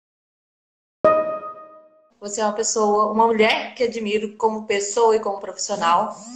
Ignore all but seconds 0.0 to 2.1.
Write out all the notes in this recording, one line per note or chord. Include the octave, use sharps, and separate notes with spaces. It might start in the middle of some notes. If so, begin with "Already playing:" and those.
D#5